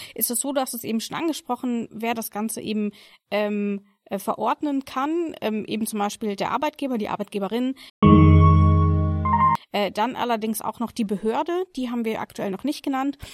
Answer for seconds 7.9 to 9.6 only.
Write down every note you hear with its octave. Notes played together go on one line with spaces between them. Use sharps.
F2 D#3 G#3 C#6
C6
A#5
C6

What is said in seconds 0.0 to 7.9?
ist es so, dass es eben schon angesprochen, wer das Ganze eben ähm, äh, verordnen kann, ähm, eben zum Beispiel der Arbeitgeber, die Arbeitgeberin,